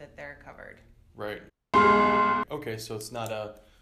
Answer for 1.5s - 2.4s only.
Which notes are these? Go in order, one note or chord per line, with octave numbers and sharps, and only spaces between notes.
B1 G#3 C6 F6